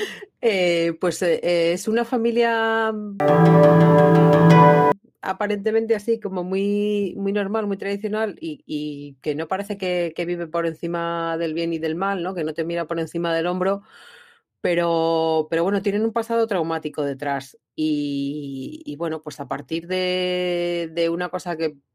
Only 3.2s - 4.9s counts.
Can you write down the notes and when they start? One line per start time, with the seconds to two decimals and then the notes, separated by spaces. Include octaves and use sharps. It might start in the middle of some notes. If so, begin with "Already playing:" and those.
Already playing: D3 G4
3.28 E2
3.45 G3
3.63 E2
3.80 D3
3.98 E2
4.15 G3
4.33 E2
4.50 D3 B4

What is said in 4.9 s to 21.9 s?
aparentemente así como muy, muy normal, muy tradicional y, y que no parece que, que, vive por encima del bien y del mal, ¿no? Que no te mira por encima del hombro, pero, pero bueno, tienen un pasado traumático detrás. Y, y bueno, pues a partir de, de una cosa que